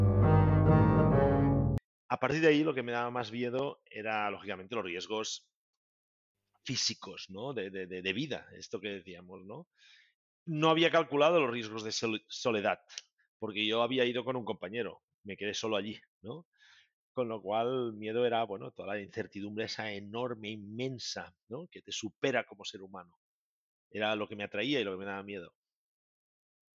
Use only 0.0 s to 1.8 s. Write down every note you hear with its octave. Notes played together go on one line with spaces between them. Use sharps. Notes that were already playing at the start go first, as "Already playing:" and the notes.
Already playing: G#1 G2
D#3
A1 G2 D#3
C#3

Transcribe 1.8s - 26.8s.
A partir de ahí lo que me daba más miedo era, lógicamente, los riesgos físicos, ¿no? De, de- de- vida, esto que decíamos, ¿no? No había calculado los riesgos de sol- soledad, porque yo había ido con un compañero, me quedé solo allí, ¿no? Con lo cual, miedo era, bueno, toda la incertidumbre esa enorme, inmensa, ¿no? Que te supera como ser humano. Era lo que me atraía y lo que me daba miedo.